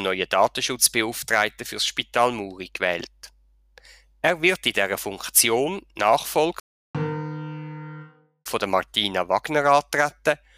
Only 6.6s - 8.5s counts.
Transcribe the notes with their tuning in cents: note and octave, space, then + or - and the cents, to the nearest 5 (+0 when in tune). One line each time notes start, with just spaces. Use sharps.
D#3 -30 B3 +10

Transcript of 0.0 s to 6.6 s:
neuen Datenschutzbeauftragten fürs Spital Muri gewählt. Er wird in dieser Funktion Nachfolge